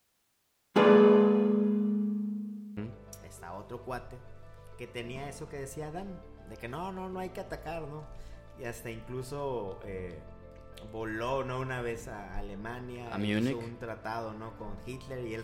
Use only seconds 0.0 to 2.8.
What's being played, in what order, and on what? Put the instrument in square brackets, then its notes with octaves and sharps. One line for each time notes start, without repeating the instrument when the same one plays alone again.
[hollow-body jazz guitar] G#3 A#3 G#4 A4 B4 D5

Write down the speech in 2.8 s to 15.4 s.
está otro cuate que tenía eso que decía Dan, de que no, no, no hay que atacar, ¿no? Y hasta incluso eh, voló no una vez a Alemania a hizo un tratado no con Hitler y él